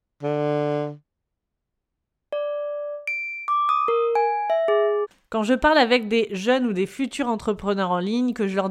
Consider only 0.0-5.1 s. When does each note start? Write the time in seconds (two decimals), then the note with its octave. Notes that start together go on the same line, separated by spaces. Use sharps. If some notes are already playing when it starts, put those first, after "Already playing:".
0.23 D3
2.33 D5
3.07 D7
3.48 D6
3.69 D#6
3.88 A#4
4.15 G#5
4.50 E5
4.68 G#4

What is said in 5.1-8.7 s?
Quand je parle avec des jeunes ou des futurs entrepreneurs en ligne, que je leur